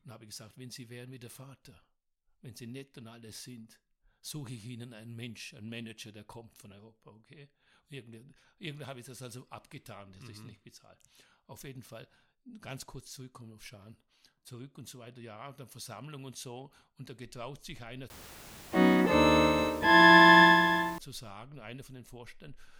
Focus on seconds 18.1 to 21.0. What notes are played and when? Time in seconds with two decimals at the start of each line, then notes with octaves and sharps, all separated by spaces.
18.73 F#3 B3 C#4 D#4 F#4
19.09 D#2 D4 D#4 A4 C5 E6
19.85 F3 E4 A5 C6 G#6 A6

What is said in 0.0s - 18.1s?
Und habe ich gesagt, wenn Sie wären wie der Vater, wenn sie nett und alles sind, suche ich ihnen einen Mensch, einen Manager, der kommt von Europa, okay? Irgendwie, irgendwie habe ich das also abgetan, das mhm. ist nicht bezahlt. Auf jeden Fall, ganz kurz zurückkommen auf Schan, zurück und so weiter, ja, und dann Versammlung und so, und da getraut sich einer